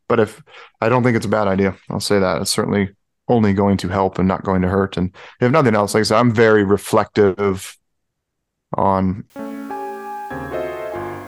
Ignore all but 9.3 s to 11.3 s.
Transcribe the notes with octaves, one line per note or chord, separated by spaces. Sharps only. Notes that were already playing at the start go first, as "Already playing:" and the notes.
A3 C#4
G4 G#5
D#2 C#3 C4 G#6
F4 F#4 A4 C5 D#5 E5
G1 F4 G#5 G#6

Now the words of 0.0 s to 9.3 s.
but if I don't think it's a bad idea, I'll say that it's certainly only going to help and not going to hurt. And if nothing else, like I said, I'm very reflective on